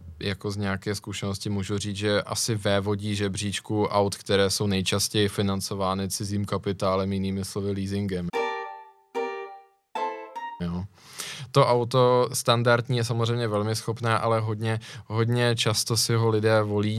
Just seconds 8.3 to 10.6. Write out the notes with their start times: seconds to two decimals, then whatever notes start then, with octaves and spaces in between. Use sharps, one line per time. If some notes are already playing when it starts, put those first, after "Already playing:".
8.33 G4 A#4 D5 A5
9.15 G4 A#4 D5
9.95 E4 A4 C5 A5
10.36 A#5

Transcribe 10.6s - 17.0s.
Jo. To auto standardní je samozřejmě velmi schopné, ale hodně, hodně často si ho lidé volí